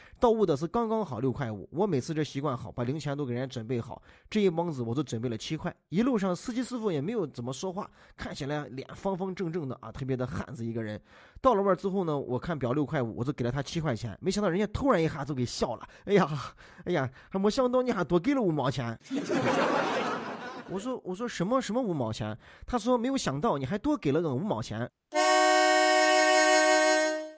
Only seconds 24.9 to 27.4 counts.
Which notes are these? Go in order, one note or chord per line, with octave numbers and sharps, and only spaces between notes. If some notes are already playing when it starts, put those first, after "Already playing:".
D#4 F#4